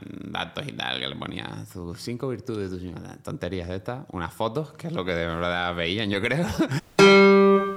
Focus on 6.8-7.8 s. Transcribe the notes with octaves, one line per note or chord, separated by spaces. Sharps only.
G3